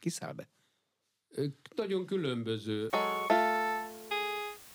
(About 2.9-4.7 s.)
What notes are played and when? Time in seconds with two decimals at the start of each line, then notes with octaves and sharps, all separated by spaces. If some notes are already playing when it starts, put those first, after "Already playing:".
2.93 F#3 G#3 A4 C#6
3.30 A3 F4 A4
4.11 G#4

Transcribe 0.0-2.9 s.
Kiszáll be? Nagyon különböző.